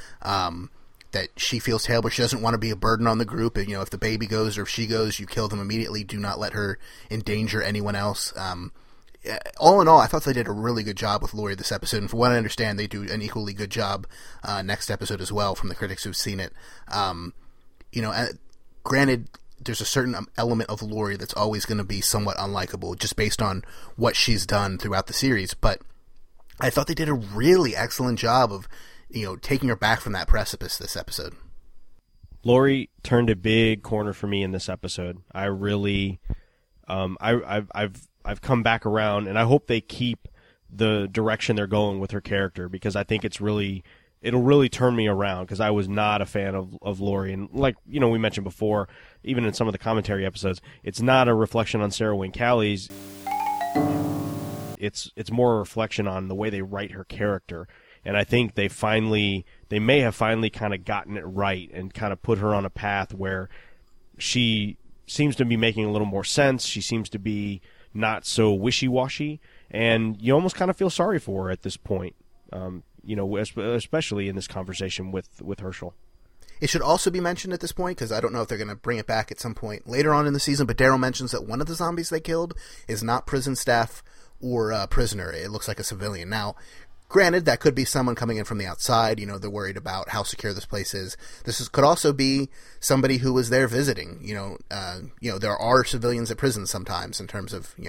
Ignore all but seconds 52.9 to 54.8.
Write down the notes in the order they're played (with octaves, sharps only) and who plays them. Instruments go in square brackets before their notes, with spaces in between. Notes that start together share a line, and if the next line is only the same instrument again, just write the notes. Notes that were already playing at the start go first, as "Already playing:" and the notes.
Already playing: [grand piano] G2
[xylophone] G5
G#5
A5
G#5
F5
[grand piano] A1 G2 D3 [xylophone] F#5